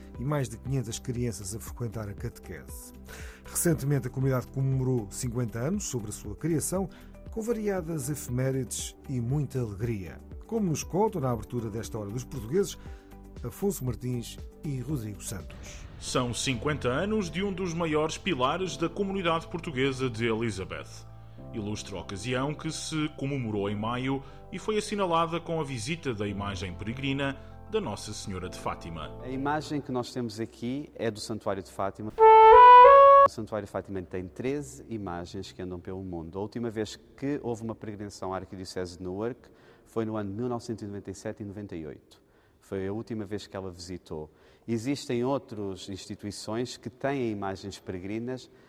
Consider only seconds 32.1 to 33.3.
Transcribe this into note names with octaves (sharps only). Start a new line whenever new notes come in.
A4
B4
C#5